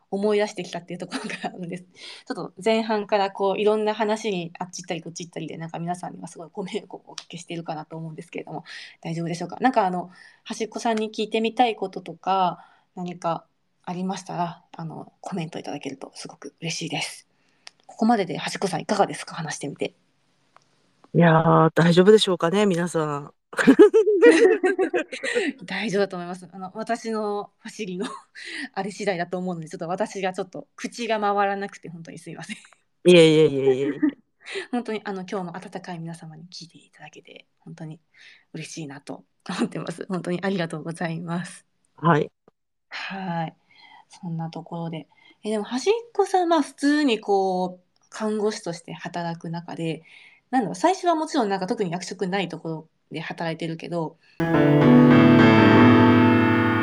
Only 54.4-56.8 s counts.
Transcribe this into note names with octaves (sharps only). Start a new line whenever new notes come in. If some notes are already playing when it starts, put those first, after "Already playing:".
Already playing: E3
D3
B2
A2
A2
G2
B2
A2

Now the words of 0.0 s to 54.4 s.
思い出してきたっていうところがあるんです。ちょっと前半からこういろんな話にあっち行ったりこっち行ったりで、なんか皆さんにはすごいご迷惑をおかけしているかなと思うんですけれども、大丈夫でしょうか？なんかあの、端っこさんに聞いてみたいこととか、何かありましたら、あの、コメントいただけるとすごく嬉しいです。ここまでで端っこさんいかがですか？話してみて。いやー、大丈夫でしょうかね、皆さん。大丈夫だと思います。あの、私の走りのあれ次第だと思うので、ちょっと私がちょっと口が回らなくて本当にすいません。いえいえいえいえいえ。本当にあの今日も温かい皆様に聞いていただけて本当に嬉しいなと思ってます。本当にありがとうございます。はい。はい。そんなところで。え、でも端っこさん、まあ普通にこう、看護師として働く中で、なんだろう、最初はもちろんなんか特に役職ないところで働いてるけど、